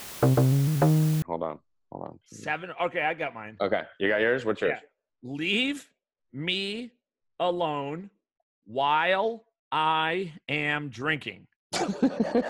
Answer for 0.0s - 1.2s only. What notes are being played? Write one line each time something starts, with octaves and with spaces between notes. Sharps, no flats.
C3
C3
C#3
D#3
C#3
D#3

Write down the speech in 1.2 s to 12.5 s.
Hold on. Hold on. Seven. Okay, I got mine. Okay. You got yours? What's yours? Leave me alone while I am drinking.